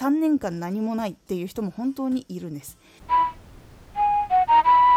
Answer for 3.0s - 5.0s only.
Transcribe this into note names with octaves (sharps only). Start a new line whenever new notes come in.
B5
G#5
F#5
A#5
B5